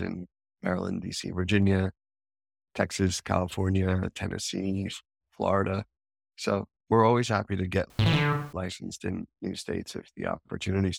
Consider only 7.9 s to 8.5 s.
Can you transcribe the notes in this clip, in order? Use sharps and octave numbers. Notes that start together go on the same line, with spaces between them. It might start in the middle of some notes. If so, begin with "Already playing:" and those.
A2
E3
D3